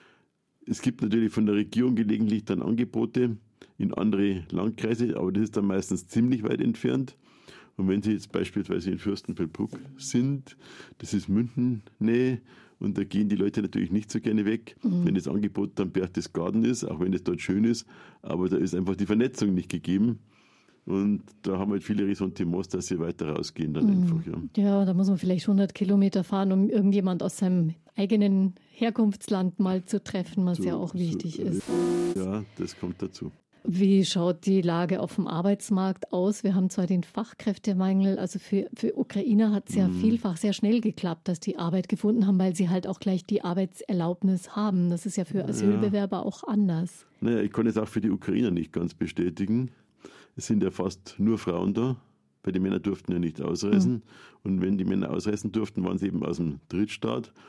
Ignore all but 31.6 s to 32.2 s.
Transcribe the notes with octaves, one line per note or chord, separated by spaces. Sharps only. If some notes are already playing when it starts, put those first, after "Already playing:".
F3 B3 D4